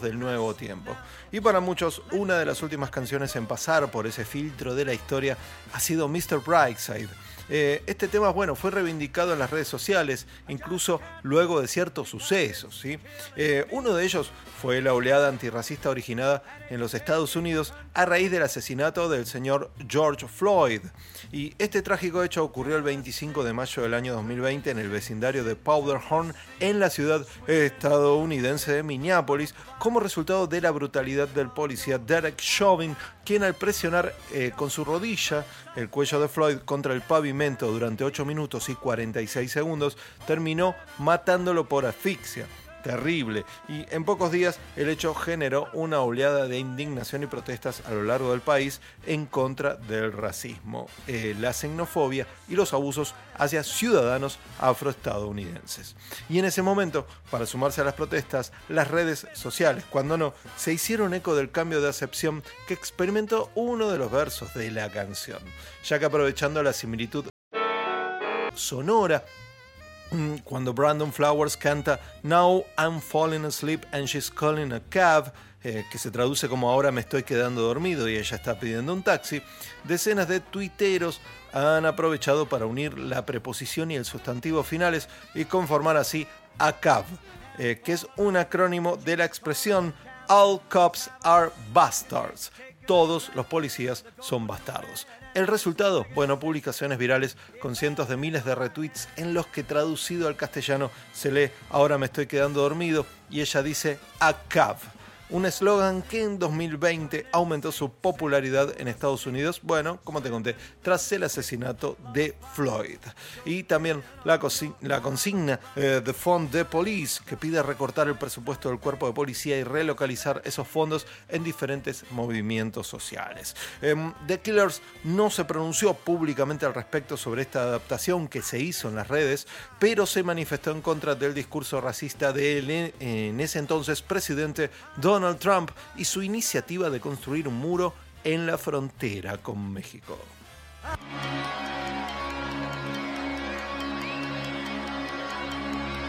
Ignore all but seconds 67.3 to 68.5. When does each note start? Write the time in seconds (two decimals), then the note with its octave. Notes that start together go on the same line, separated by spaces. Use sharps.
67.53 F#2 D#3 A3 A4
67.86 F#4
68.19 F#2 D#3 A3 G#4